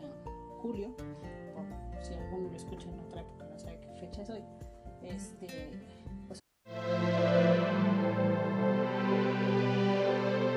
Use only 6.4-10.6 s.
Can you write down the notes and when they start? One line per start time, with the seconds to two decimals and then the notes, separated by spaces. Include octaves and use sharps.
6.64 A2 F3 C5 E5
7.05 B4 D5
7.45 A2 E3 G3 A4 C5
8.27 B2 G3
8.68 G4 B4
9.09 B2 G3
9.50 B4 D5
9.90 B2 G3 A4 C5